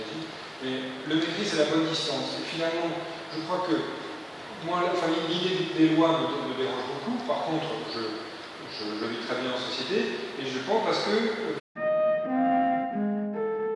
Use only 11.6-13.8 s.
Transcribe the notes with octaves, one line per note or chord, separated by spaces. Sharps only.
D#5
C4 F5
G#3
A4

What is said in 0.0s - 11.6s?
Mais le métrie c'est la bonne distance. Et finalement, je crois que moi, l'idée des lois me, dérange beaucoup. Par contre, je, je, vis très bien en société et je pense parce que euh,